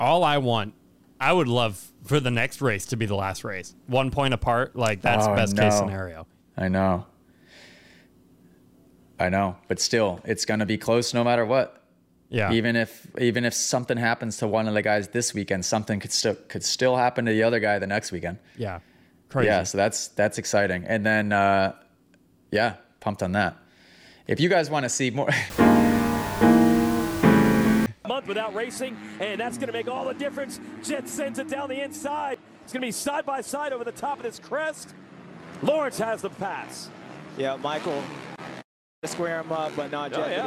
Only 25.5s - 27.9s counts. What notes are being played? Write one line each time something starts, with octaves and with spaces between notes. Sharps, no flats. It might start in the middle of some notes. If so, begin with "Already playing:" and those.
G2 D#3 G#3 A#3 C#4 F4
G#2 E3 G#3 A#3
F2 C#3 E3 G3 A3
A3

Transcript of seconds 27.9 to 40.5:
month without racing, and that's going to make all the difference. Jet sends it down the inside. It's going to be side by side over the top of this crest. Lawrence has the pass. Yeah, Michael square him up, but not Jet Oh, yeah.